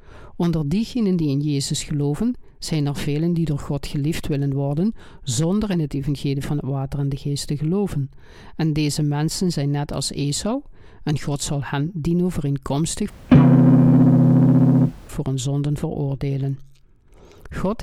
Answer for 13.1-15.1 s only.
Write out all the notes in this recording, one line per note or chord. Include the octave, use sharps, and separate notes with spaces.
C3 E3 B3 C4